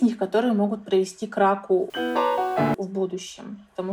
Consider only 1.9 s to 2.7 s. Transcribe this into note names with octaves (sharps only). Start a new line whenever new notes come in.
B3 E4 G6 F#7
B4 C#5 A5 A#5 C6 D6
F#4
D2 A#2 D3 E5 G#5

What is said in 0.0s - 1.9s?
них, которые могут привести к раку